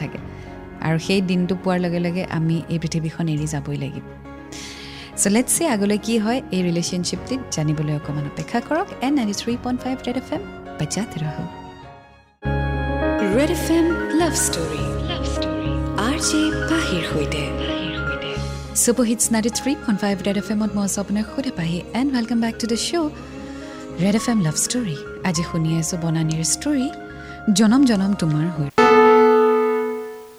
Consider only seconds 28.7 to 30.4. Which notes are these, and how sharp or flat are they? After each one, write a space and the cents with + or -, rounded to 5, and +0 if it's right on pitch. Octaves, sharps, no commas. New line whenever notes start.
B3 -15 A4 -20